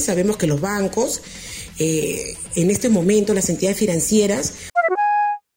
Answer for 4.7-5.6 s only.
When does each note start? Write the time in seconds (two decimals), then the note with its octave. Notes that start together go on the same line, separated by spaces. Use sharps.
4.76 F5
4.82 E5
4.89 F#4
4.96 G#5